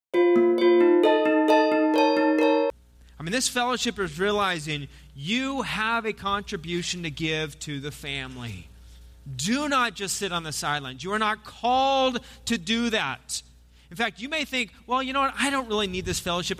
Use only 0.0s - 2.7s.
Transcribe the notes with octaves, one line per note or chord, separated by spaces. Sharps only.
F4 C5
A#3
F4 C5
D#4
A4 D#5 A5
D#4
A4 D#5 A5
D#4
A#4 C#5 A5
D#4
A#4 C#5 A5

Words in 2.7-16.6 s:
I mean, this fellowship is realizing you have a contribution to give to the family. Do not just sit on the sidelines. You are not called to do that. In fact, you may think, well, you know what? I don't really need this fellowship.